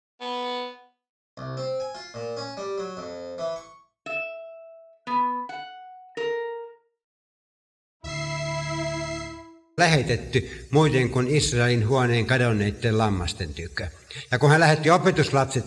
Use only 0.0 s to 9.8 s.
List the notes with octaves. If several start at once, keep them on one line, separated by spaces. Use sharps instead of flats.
B3
C2
C4
G#5
F4
A#2
C#4
G3
F#3
F2
E3
C#6
E5
B3
F#5
A#4
D1 D2 D3 E4 E5 C7